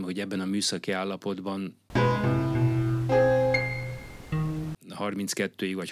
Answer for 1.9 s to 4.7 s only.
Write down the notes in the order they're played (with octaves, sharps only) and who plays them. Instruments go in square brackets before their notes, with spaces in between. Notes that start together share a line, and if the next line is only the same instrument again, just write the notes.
[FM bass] B2 [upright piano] G#3 B4
[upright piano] A2 [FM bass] C3
[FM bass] B2
[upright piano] C4 G#4
C7
[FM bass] D#3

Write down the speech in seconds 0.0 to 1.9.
hogy ebben a műszaki állapotban